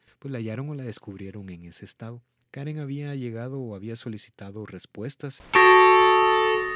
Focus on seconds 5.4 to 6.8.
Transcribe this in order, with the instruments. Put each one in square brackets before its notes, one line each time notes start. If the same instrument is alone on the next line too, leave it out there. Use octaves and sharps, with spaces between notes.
[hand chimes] F#4 C#6 D7 [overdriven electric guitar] A4 [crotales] D#6 A6 A#6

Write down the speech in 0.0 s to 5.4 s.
pues la hallaron o la descubrieron en ese estado. Karen había llegado o había solicitado respuestas,